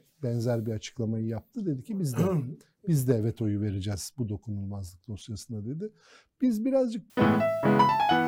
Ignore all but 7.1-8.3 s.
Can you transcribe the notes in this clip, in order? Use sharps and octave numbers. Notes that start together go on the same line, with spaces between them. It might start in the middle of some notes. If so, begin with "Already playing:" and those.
A2 E3 G#3 B3
E5
C#3 E3 G#3 B3
B5
A5
G#5
E3 B3 F#5